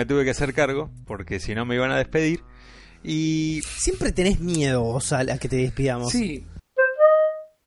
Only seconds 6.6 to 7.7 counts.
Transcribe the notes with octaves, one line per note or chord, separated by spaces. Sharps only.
C5
D#5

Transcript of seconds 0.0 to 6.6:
tuve que hacer cargo porque si no me iban a despedir. Y Siempre tenés miedo, vos, a, a que te despidamos. Sí,